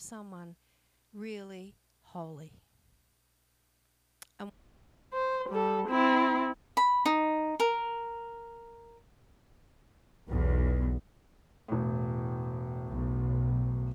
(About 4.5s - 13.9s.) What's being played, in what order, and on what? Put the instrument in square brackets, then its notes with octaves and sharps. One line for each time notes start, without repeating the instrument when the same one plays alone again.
[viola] C5
G3 A4
C4 E4
[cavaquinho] B5
D#4
A#4
[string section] B1 E2
[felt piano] E1 A2
[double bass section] B1